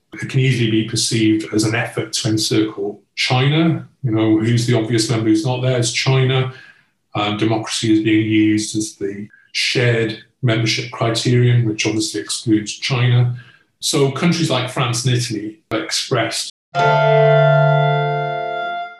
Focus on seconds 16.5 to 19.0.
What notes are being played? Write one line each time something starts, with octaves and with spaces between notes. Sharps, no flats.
D3 F3 A3 F5